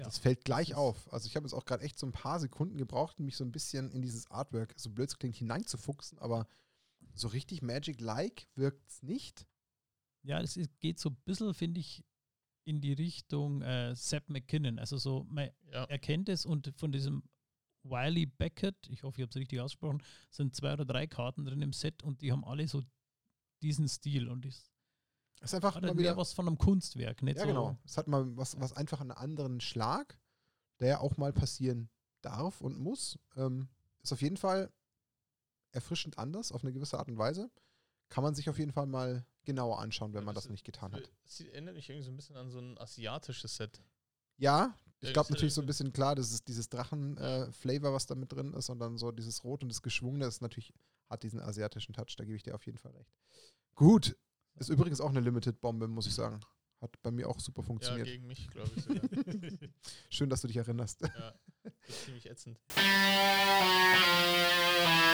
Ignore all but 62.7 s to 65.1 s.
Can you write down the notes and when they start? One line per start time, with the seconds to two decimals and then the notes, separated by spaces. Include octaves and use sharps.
62.78 G3
63.60 F#3
63.94 F#3
64.02 F3
64.85 E3